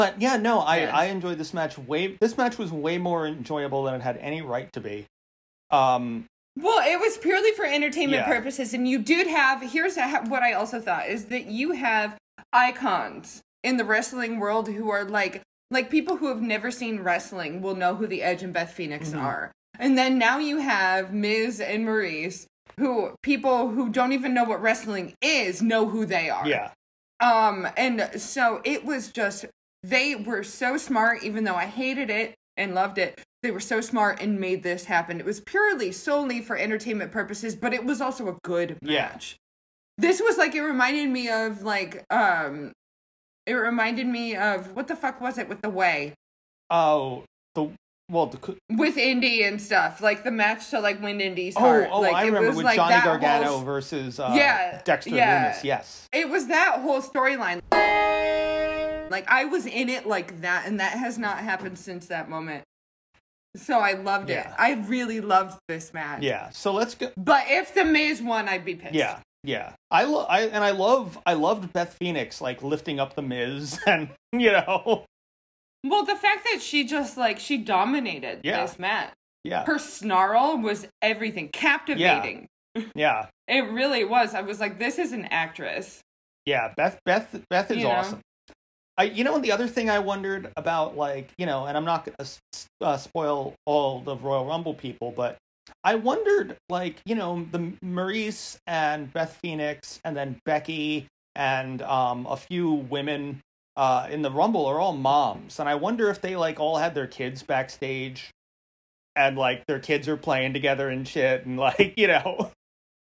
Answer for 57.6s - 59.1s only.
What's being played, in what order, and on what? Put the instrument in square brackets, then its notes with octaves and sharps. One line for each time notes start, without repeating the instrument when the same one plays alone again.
[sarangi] D#4 [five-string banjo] G#4